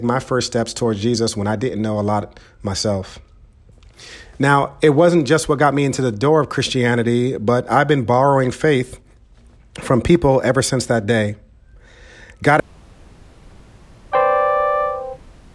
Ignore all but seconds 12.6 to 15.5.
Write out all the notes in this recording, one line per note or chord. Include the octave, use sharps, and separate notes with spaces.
B4 C5 D5 G5